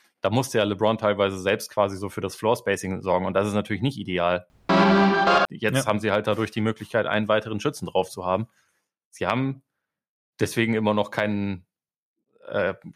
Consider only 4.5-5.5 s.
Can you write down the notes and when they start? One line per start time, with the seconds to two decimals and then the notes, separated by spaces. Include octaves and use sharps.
4.69 F3 G3 C#4 E4 B5
4.85 G3
5.14 G5
5.27 F4 G#4 C5 C#5 D#5 F5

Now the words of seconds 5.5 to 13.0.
Jetzt ja. haben sie halt dadurch die Möglichkeit, einen weiteren Schützen drauf zu haben. Sie haben deswegen immer noch kein, äh,